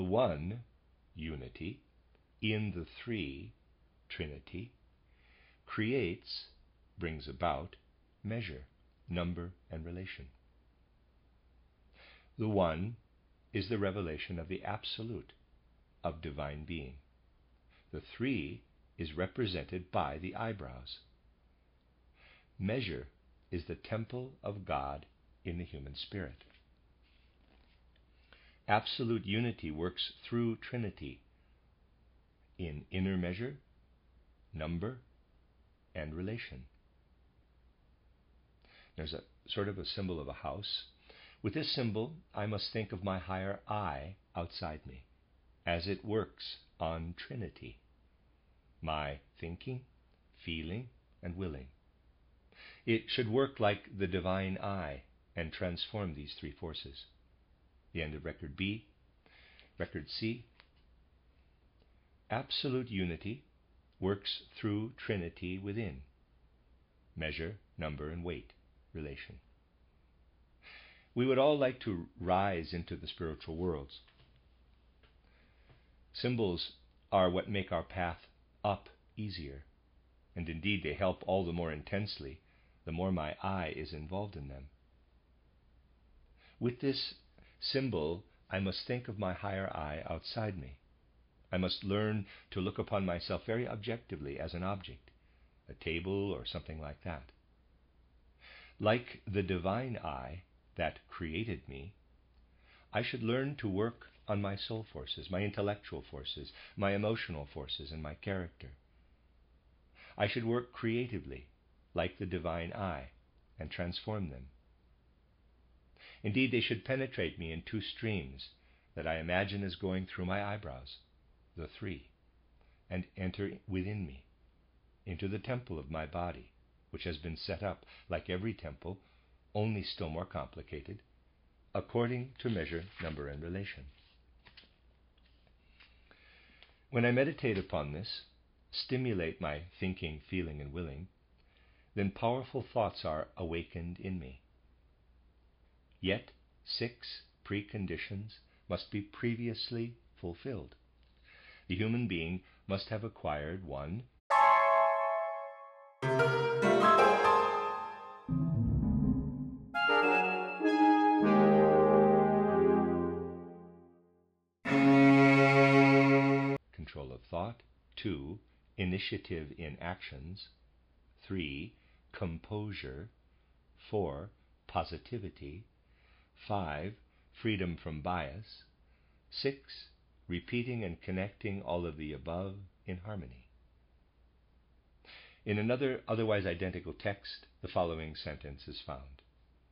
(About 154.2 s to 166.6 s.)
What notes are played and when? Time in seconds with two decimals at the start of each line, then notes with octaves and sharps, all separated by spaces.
154.30 C#5 E5 G#5 A5 C6 C#6
156.02 C3
156.19 A#4 F6
156.62 G3 A3 F4
156.80 D#5 C6 E6 G#6
156.98 G#4 A#4 C5 G5
157.24 A5 C6 D#6
158.28 C#3 E3 C4
158.41 E3
158.54 A2 A#3
158.66 C#2 A2 D3
158.83 D3 G#3 A3 B3
159.00 A#1 G#3 C4
159.75 F5 G#5 F6
159.89 D4 G#4 A#4
160.03 F#3 G#5 E7
160.61 D#4 G#4 G#5
161.22 D#2 G#3 G4
162.50 F2
164.65 C#3 C#4